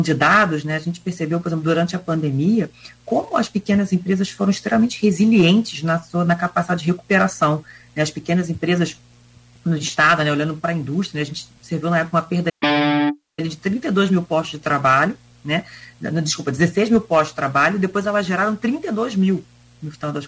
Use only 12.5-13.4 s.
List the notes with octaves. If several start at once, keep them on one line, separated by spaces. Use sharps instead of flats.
D4 D5 F#5 A5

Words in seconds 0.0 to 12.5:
de dados, né? A gente percebeu, por exemplo, durante a pandemia, como as pequenas empresas foram extremamente resilientes na sua na capacidade de recuperação. Né? As pequenas empresas no estado, né? Olhando para a indústria, né? a gente observou na época uma perda